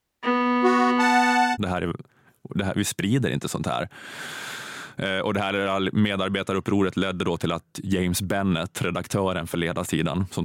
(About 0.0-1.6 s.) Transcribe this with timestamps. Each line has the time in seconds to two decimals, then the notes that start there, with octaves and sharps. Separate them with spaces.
0.23 B3
0.64 F#4
0.99 F#5 A5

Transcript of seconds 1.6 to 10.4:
Det här är, det här, vi sprider inte sånt här. Eh, Och det här medarbetarupproret ledde då till att James Bennett, redaktören för ledarsidan, som